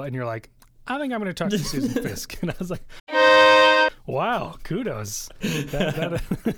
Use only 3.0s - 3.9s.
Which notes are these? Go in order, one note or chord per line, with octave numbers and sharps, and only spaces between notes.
D#4 C5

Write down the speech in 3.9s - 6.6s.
"Wow, kudos!" That,